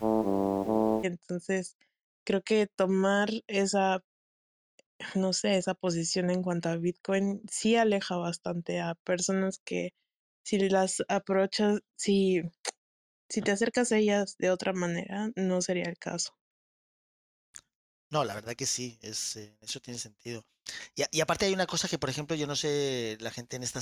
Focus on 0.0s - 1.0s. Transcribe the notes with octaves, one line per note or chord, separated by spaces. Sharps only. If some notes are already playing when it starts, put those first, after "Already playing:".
Already playing: A2
G2
A2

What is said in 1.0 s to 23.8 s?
Entonces, creo que tomar esa, no sé, esa posición en cuanto a Bitcoin sí aleja bastante a personas que si las aprovechas, si, si te acercas a ellas de otra manera, no sería el caso. No, la verdad que sí, es, eh, eso tiene sentido. Y, aparte hay una cosa que, por ejemplo, yo no sé la gente en esta